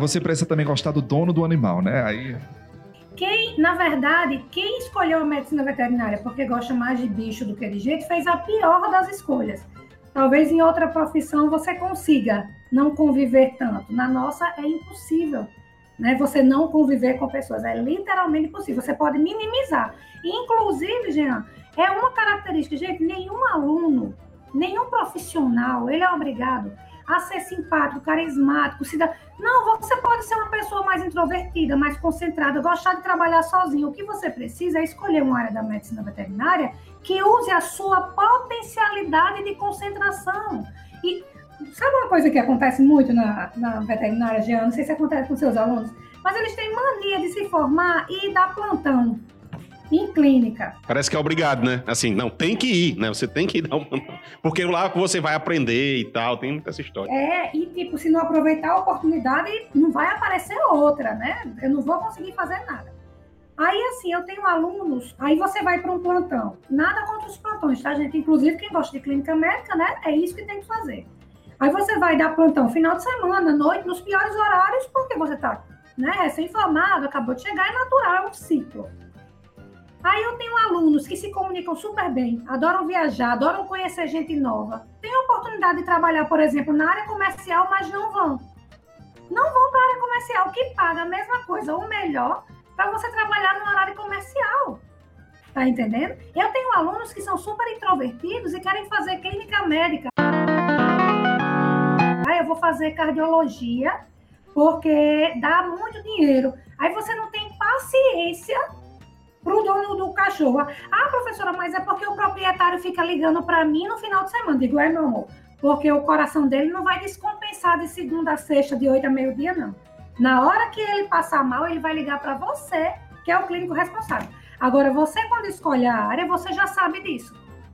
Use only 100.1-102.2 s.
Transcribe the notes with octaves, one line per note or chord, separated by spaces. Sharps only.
F3 A#3 D4
D#4
D#4
F4
D4
F3 G#3 B3 D#4
F4
F#4
G#4
F#5
D3 F#3 B3 G#5
F3 B3 G#5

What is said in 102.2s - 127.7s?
Ah, eu vou fazer cardiologia porque dá muito dinheiro. Aí você não tem paciência pro dono do cachorro. Ah, professora, mas é porque o proprietário fica ligando para mim no final de semana. Digo, é, meu amor, porque o coração dele não vai descompensar de segunda a sexta, de oito a meio-dia, não. Na hora que ele passar mal, ele vai ligar para você, que é o clínico responsável. Agora, você, quando escolhe a área, você já sabe disso.